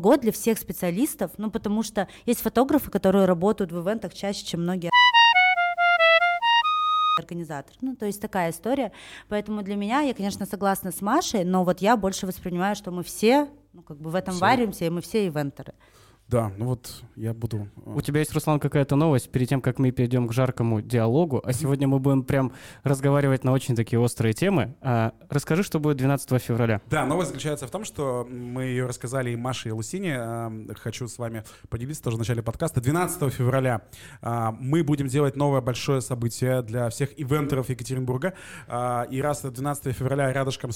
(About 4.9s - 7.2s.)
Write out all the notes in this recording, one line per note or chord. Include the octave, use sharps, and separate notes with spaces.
B5
A#5
F#5
F5
F5
E5
F5
A#5
D#6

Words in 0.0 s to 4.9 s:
год для всех специалистов, ну, потому что есть фотографы, которые работают в ивентах чаще, чем многие